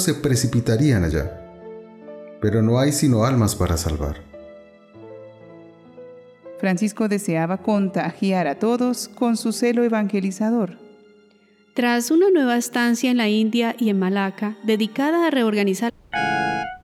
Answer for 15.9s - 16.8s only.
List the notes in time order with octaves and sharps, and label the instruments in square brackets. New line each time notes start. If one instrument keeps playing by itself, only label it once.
[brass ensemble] C#2 A2 E3 [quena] F5 [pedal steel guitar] F#5 [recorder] G#5